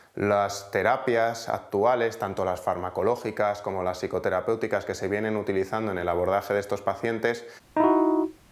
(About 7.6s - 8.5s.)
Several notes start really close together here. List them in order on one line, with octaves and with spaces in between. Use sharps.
D#4 E4 F#4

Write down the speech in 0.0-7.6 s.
las terapias actuales, tanto las farmacológicas como las psicoterapéuticas que se vienen utilizando en el abordaje de estos pacientes,